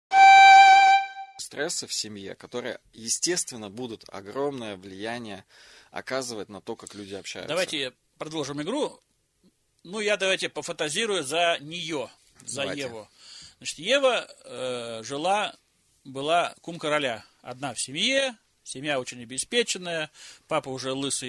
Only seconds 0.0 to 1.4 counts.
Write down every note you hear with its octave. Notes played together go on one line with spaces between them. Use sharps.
G5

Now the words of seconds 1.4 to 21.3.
стресса в семье, которые, естественно, будут огромное влияние оказывать на то, как люди общаются. Давайте продолжим игру. Ну, я давайте пофантазирую за нее, за Давайте. Еву. Значит, Ева э, жила, была кум короля. Одна в семье, семья очень обеспеченная, папа уже лысый